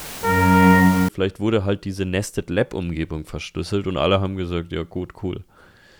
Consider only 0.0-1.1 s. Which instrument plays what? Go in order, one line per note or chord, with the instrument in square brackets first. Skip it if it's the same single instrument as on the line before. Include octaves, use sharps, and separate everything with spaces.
[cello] F#2 [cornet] A#4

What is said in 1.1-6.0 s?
Vielleicht wurde halt diese Nested Lab-Umgebung verschlüsselt und alle haben gesagt, ja gut, cool.